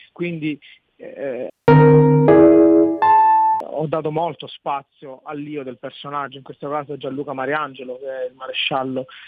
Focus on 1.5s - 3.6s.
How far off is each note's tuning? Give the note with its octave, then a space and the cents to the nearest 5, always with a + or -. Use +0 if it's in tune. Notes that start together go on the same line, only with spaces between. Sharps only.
D3 +40 C4 -10 A#4 +0
E4 +0 G#4 +0 D5 +0
A5 +0 C6 +0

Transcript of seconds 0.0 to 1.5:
quindi eh,